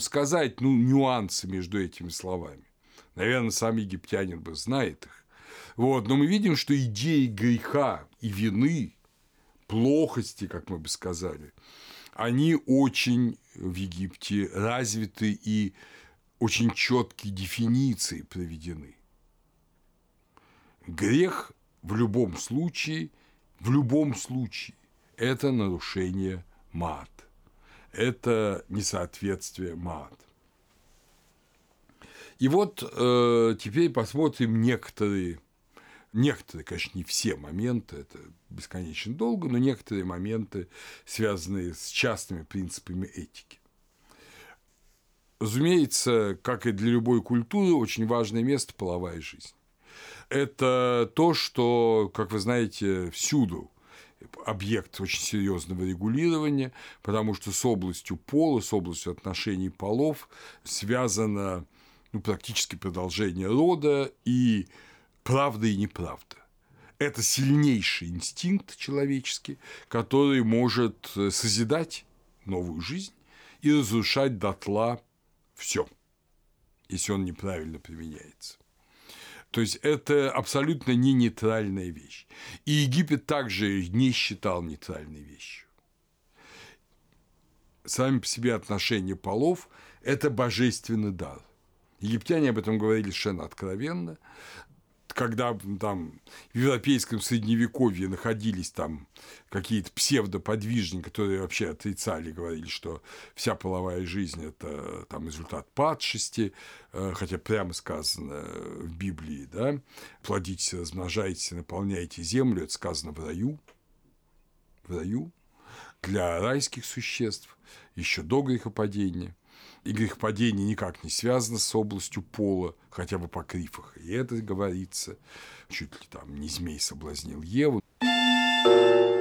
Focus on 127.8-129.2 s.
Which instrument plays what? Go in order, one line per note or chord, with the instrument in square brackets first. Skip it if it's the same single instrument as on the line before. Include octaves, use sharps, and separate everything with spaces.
[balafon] B3 [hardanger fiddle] F5 A5
[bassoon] A#2 [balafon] F#4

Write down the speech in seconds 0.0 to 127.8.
сказать ну, нюансы между этими словами. Наверное, сам египтянин бы знает их. Вот, но мы видим, что идеи греха и вины, плохости, как мы бы сказали, они очень в Египте развиты и очень четкие дефиниции проведены. Грех в любом случае, в любом случае, это нарушение мат. Это несоответствие мат. И вот э, теперь посмотрим некоторые, некоторые, конечно, не все моменты, это бесконечно долго, но некоторые моменты, связанные с частными принципами этики. Разумеется, как и для любой культуры, очень важное место– половая жизнь. Это то, что, как вы знаете, всюду объект очень серьезного регулирования, потому что с областью пола, с областью отношений полов связано ну, практически продолжение рода и правда и неправда. Это сильнейший инстинкт человеческий, который может созидать новую жизнь и разрушать дотла все, если он неправильно применяется. То есть это абсолютно не нейтральная вещь. И Египет также не считал нейтральной вещью. Сами по себе отношения полов– это божественный дар. Египтяне об этом говорили совершенно откровенно когда там в европейском средневековье находились там какие-то псевдоподвижники, которые вообще отрицали, говорили, что вся половая жизнь– это там результат падшести, э, хотя прямо сказано в Библии, да, плодитесь, размножайтесь, наполняйте землю, это сказано в раю, в раю, для райских существ, еще до грехопадения– и грехопадение никак не связано с областью пола, хотя бы по крифах. И это говорится, чуть ли там не змей соблазнил Еву,